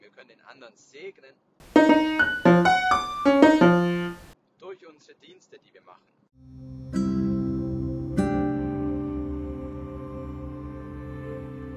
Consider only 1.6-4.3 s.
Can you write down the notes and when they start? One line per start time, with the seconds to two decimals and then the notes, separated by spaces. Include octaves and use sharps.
1.76 D#4
1.89 D#4
2.19 F#6
2.45 F3
2.65 F#5
2.91 D6
3.25 C#4
3.42 D#4
3.61 F3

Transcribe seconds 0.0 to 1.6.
Wir können den anderen segnen